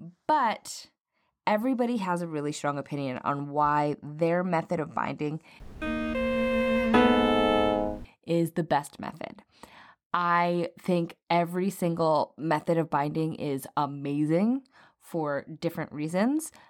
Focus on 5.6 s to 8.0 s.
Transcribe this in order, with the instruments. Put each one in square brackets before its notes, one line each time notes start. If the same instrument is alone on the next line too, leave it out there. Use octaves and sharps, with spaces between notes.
[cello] A#3 [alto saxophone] D#4
[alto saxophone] C5
[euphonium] G#2 [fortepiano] B3 [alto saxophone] A4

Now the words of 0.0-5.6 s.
But everybody has a really strong opinion on why their method of binding